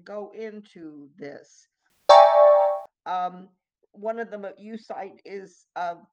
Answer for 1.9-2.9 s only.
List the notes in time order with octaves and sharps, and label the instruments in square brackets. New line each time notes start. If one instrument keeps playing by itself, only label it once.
[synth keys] D5 E5 G5 G#5 A#5 C#6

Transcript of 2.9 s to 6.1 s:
Um, one of them that you cite is uh,